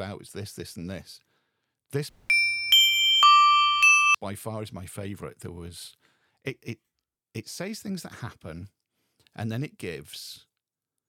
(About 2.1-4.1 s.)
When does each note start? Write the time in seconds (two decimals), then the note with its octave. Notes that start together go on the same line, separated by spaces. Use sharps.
2.30 D7
2.72 G7
3.23 D6
3.83 E7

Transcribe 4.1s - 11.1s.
by far is my favorite. There was, it, it, it says things that happen, and then it gives